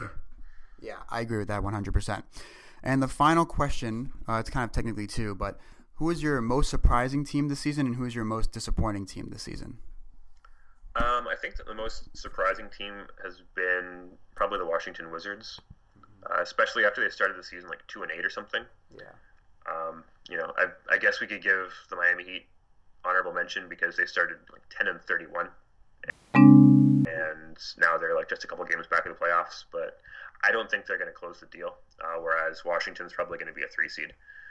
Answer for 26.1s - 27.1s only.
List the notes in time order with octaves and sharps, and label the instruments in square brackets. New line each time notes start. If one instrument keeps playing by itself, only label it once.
[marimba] C#3 G#3 C4 D4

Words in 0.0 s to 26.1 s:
100%. Yeah, I agree with that 100%. And the final question, uh, it's kind of technically two, but Who is your most surprising team this season, and who is your most disappointing team this season? Um, I think that the most surprising team has been probably the Washington Wizards, uh, especially after they started the season like two and eight or something. Yeah. Um, you know, I, I guess we could give the Miami Heat honorable mention because they started like ten and thirty-one, mm-hmm.